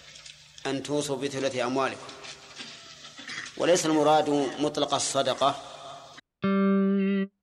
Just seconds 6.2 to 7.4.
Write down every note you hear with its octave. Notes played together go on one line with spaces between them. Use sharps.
G3